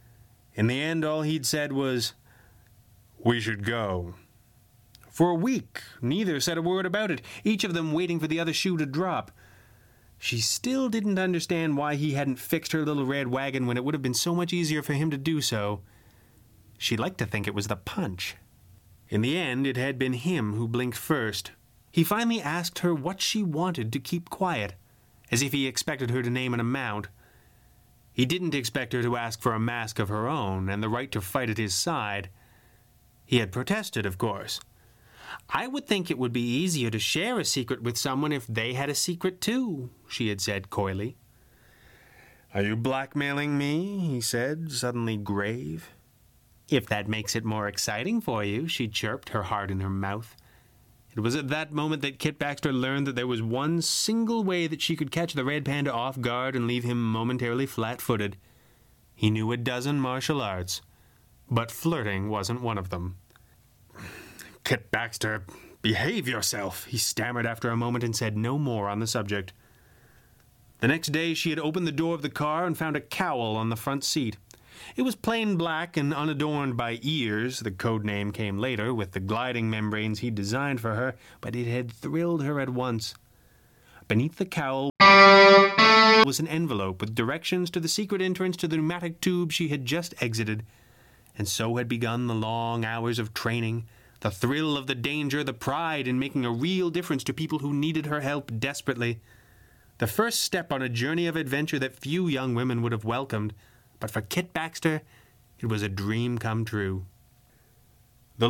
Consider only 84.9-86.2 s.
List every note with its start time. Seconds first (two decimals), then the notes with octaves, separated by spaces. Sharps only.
85.01 G3
85.79 A3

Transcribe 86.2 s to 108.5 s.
was an envelope with directions to the secret entrance to the pneumatic tube she had just exited. And so had begun the long hours of training, the thrill of the danger, the pride in making a real difference to people who needed her help desperately. The first step on a journey of adventure that few young women would have welcomed, but for Kit Baxter, it was a dream come true. The